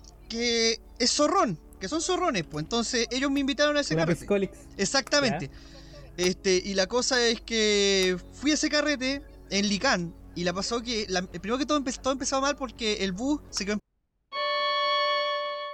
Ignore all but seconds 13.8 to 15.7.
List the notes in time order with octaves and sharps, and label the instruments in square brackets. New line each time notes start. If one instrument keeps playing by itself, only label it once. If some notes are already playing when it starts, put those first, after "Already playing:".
[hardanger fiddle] D5 C#6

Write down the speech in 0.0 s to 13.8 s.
que es zorrón, que son zorrones, pues entonces ellos me invitaron a ese Una carrete. Piscolix. Exactamente. Este, y la cosa es que fui a ese carrete en Licán y la pasó que, la- primero que todo, empe- todo empezó mal porque el bus se quedó en